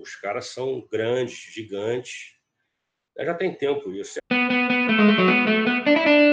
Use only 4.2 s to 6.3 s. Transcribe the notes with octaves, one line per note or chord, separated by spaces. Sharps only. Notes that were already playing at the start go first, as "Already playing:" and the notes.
B3
B3
B3
A3
G#3
A3
F#3
B3
A3
B3
D4
E4
D4